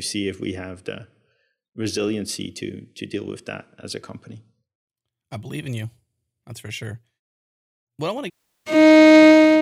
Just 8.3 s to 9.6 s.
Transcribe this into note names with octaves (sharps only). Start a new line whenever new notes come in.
D#4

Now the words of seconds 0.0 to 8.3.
see if we have the resiliency to to deal with that as a company. I believe in you. That's for sure. What I want to